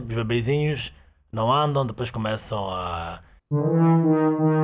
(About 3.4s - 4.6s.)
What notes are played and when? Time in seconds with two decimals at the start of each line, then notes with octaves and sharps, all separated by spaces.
3.51 D3
3.59 D#3
3.66 E3
4.03 D#3
4.38 D#3